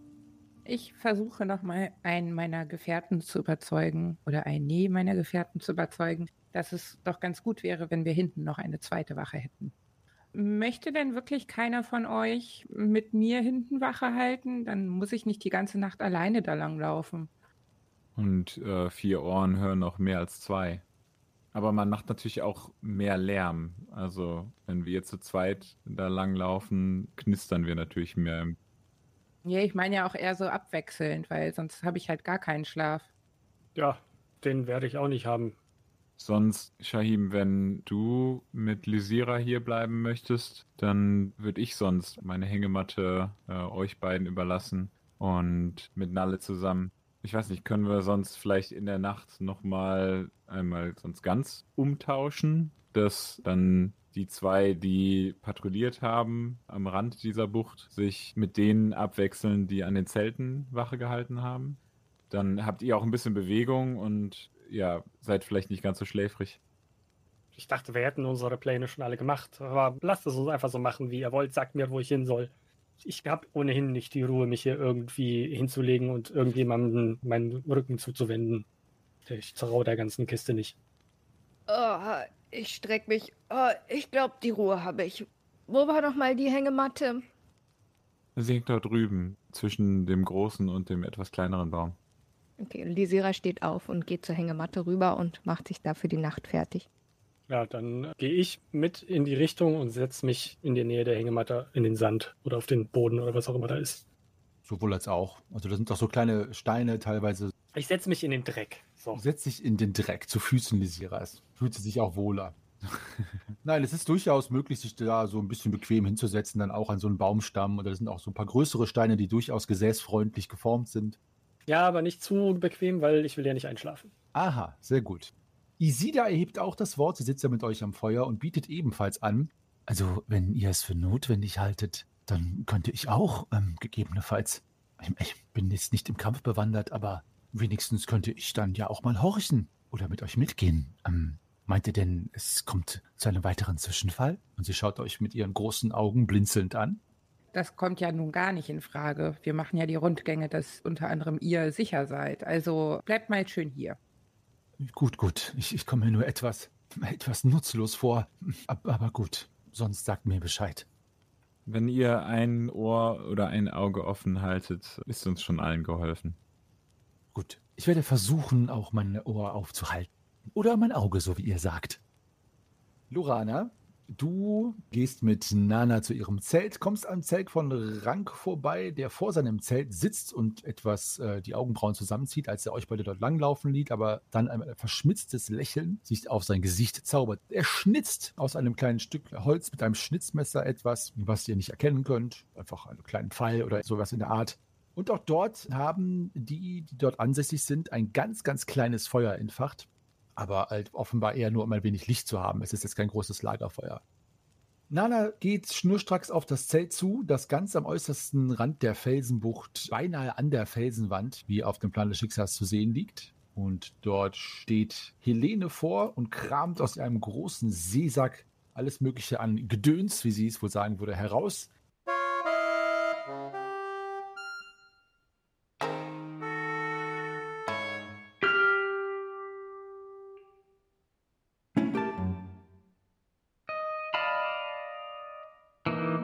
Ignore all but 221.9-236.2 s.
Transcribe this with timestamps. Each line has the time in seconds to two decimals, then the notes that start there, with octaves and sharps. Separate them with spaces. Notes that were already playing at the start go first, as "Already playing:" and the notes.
222.08 F4 C#5
222.45 E4 D#5 F5
223.27 C#3
223.53 G4
224.37 F6
225.81 D#3 G#3 C4 A#4
226.41 F#4 A4
227.68 G#2 E4 C#5
228.43 G4 F6
231.77 A3 C#4 E4
231.93 A3 G4 A#4 A5
232.18 F#2
233.69 D#5
234.14 D5 D#5 F5 A5 B5
235.86 E3 A#3 D#4